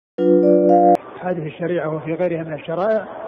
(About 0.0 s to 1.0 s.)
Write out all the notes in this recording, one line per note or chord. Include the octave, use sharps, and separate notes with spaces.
F#3 D4 F4 B4
D5
F5